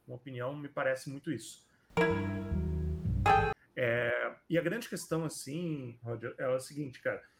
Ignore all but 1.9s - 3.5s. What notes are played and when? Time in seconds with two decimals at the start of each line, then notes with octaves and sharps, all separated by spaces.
1.97 F3 E4 A#4
2.10 G2
2.51 D#2 F#3
3.05 B1 G2 F3
3.26 G#1 G#2 G#4 A4 G5